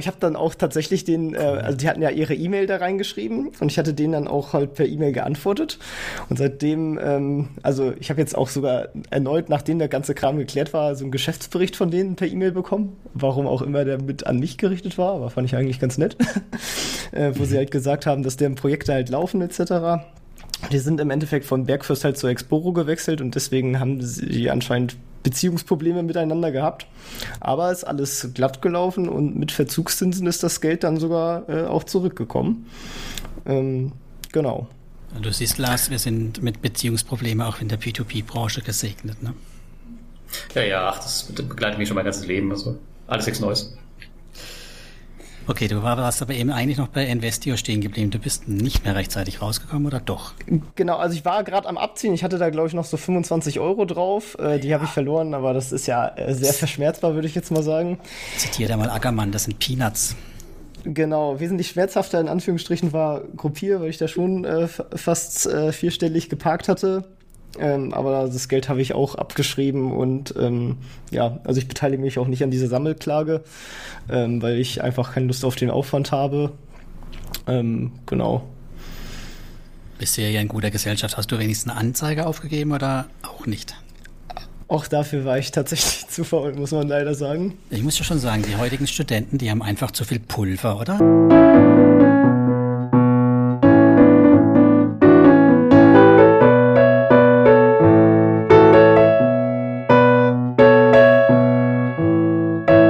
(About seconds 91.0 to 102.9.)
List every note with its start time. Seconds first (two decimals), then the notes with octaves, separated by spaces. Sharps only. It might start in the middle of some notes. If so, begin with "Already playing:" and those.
Already playing: A2 E3
91.30 C#4 E4
91.53 A2 E3 B3 D4
91.77 B3 D4
92.00 C#4
92.23 B2
92.47 B3
92.93 B2
93.63 A2 E3 C#4
93.97 B3 D4
94.24 D4
94.32 A2 E3 C#4
94.55 B3 D4
95.01 A2 E3 D4 F#4
95.24 C#4
95.48 B3
95.71 A2 E3 C#4
95.94 G4 B4
96.18 A4 C#5
96.41 B2 B4 D5
96.76 C#5 E5
97.10 B2 B4 D5
97.45 A4 C#5
97.79 A2 E3
98.49 A2 E3 F#4 A4
98.73 A4 C#5
98.96 C#5 E5
99.20 B2
99.89 B2 B4 D5
100.58 B2 A4 C#5
100.93 C#5 E5
101.29 B2
101.97 A2 E3
102.68 A2 E3 C#5 E5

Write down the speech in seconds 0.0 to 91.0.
Ich habe dann auch tatsächlich den, äh, also die hatten ja ihre E-Mail da reingeschrieben und ich hatte denen dann auch halt per E-Mail geantwortet. Und seitdem, ähm, also ich habe jetzt auch sogar erneut, nachdem der ganze Kram geklärt war, so einen Geschäftsbericht von denen per E-Mail bekommen. Warum auch immer der mit an mich gerichtet war, aber fand ich eigentlich ganz nett. äh, wo mhm. sie halt gesagt haben, dass deren Projekte halt laufen etc. Die sind im Endeffekt von Bergfürst halt zu Exporo gewechselt und deswegen haben sie anscheinend Beziehungsprobleme miteinander gehabt. Aber ist alles glatt gelaufen und mit Verzugszinsen ist das Geld dann sogar äh, auch zurückgekommen. Ähm, genau. Du siehst, Lars, wir sind mit Beziehungsproblemen auch in der P2P-Branche gesegnet, ne? Ja, ja, ach, das begleitet mich schon mein ganzes Leben. Also alles nichts Neues. Okay, du warst aber eben eigentlich noch bei Investio stehen geblieben. Du bist nicht mehr rechtzeitig rausgekommen oder doch? Genau, also ich war gerade am Abziehen. Ich hatte da, glaube ich, noch so 25 Euro drauf. Äh, die ja. habe ich verloren, aber das ist ja äh, sehr verschmerzbar, würde ich jetzt mal sagen. Zitiere da mal Ackermann, das sind Peanuts. Genau, wesentlich schmerzhafter in Anführungsstrichen war Gruppier, weil ich da schon äh, fast äh, vierstellig geparkt hatte. Ähm, aber das Geld habe ich auch abgeschrieben und ähm, ja, also ich beteilige mich auch nicht an dieser Sammelklage, ähm, weil ich einfach keine Lust auf den Aufwand habe. Ähm, genau. Bist du ja in guter Gesellschaft. Hast du wenigstens eine Anzeige aufgegeben oder auch nicht? Auch dafür war ich tatsächlich zu faul, muss man leider sagen. Ich muss ja schon sagen, die heutigen Studenten, die haben einfach zu viel Pulver, oder?